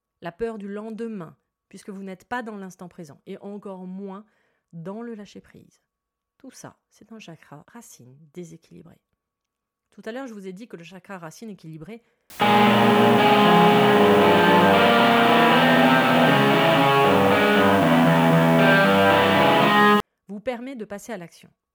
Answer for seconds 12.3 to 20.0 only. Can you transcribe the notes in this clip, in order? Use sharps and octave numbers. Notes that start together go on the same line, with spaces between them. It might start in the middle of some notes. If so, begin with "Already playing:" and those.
A#2 G#3 G#4
A#2
A#2
C3 G#3 G#4
F3
C3
G2
F3
G2
G3 A#3
C3
E3
E2 C4
C3
E2
C#3 G#3 C#4
E3
C#3
G2
G#3
G2
E2
E2
E2
G3
G2
E3
C#3
G#3